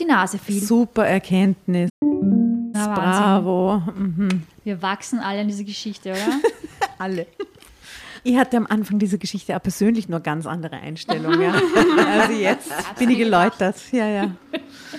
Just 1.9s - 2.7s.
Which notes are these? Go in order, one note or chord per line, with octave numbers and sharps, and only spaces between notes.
D4
F#4
G3
A#3